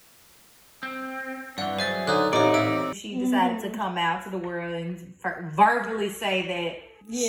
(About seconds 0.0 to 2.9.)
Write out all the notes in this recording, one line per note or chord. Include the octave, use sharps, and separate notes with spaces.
C4
G2 E3 D5 F#5
F#3 G#4 C5 E5 A6
D3 D#4 C#5 F#6
A1 C4 D#4 C#5 D5 D6
E4 D7